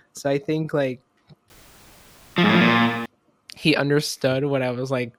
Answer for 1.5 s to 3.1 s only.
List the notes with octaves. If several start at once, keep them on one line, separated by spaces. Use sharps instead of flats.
F3
G#2
A2
F3
A#2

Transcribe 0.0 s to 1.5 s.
so I think like